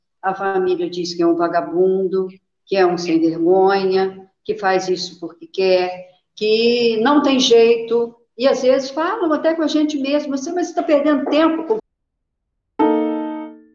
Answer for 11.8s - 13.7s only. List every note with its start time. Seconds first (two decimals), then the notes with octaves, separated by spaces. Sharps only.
12.79 A#3 D#4 A4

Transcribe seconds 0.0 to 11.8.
a família diz que é um vagabundo, que é um sem vergonha, que faz isso porque quer, que não tem jeito, e às vezes falam até com a gente mesmo, assim, mas você está perdendo tempo com